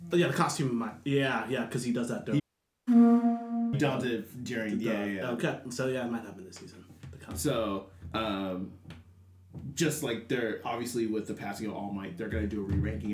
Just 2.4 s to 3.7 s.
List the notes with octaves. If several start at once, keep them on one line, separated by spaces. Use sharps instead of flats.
B3
A#3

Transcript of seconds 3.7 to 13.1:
He does it during, the- yeah, yeah, yeah. Okay, so yeah, it might happen this season. The costume. So, um, just like they're obviously with the passing of All Might, they're gonna do a re-ranking